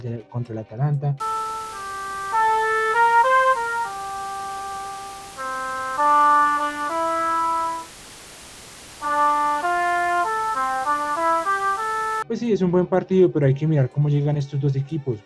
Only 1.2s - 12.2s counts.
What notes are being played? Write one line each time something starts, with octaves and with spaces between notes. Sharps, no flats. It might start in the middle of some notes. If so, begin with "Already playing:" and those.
Already playing: A4
G4
A4
A#4
C5
A#4
G4
C4
D4
D4
E4
D4
F4
A4
C4
D4
E4
G4
A4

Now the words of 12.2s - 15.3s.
Pues sí, es un buen partido, pero hay que mirar cómo llegan estos dos equipos,